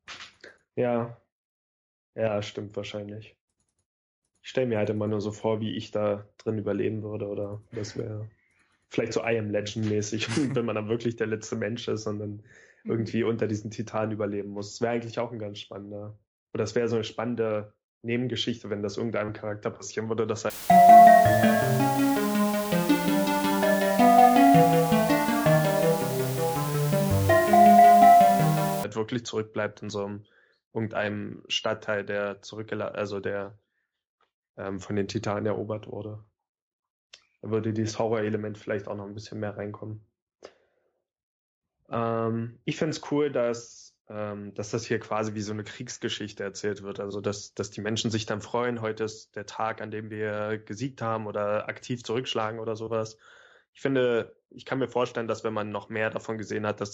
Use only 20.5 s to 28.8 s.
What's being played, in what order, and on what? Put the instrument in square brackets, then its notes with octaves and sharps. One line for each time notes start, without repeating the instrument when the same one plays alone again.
[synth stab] F#3 [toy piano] F5
[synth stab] A3 [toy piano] F5
[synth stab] A3 [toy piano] E5
[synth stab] A2 [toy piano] D#5
[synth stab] A3 [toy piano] D5
[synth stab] C3
C#4
C#4
G#3
G#3
G#3
F3
D4
G3
D4
G3
[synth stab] G3 [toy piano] D#5
[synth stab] G3 [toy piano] E5
[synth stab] B3 [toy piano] F5
[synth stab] B3 [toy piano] F#5
[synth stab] C#4 [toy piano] F5
[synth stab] E3
E3
A3
[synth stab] D4 [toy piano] E5
[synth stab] A#3
[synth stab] D#3 [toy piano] D#5
[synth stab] G3
E3
C3
C3
E3
D3
D3
G3
G2
[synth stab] F4 [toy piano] E5
[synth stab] G#3
[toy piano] F5
[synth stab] G#3
[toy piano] F5
[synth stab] G#3
[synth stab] C4 [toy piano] F5
[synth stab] G3
D#3
G3